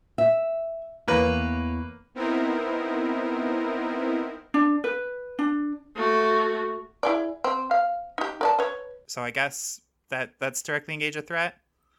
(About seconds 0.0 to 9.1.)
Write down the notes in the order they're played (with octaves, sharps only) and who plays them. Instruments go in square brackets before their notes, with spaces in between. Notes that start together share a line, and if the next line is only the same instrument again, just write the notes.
[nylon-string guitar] E5
[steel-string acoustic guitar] E2 C#5 [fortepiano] A#3 B4
[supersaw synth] B3 C4 D#4 E4 A#4
[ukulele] D4
B4
D4
[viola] A3 F#4
[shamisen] E4 G#4 D5
C4
F5
D#4 G4
A#4 D5 A5
B4 C#5